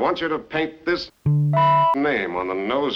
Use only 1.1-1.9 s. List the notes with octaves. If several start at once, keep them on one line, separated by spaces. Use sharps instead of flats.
D3
E5 B5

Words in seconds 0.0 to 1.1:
want you to paint this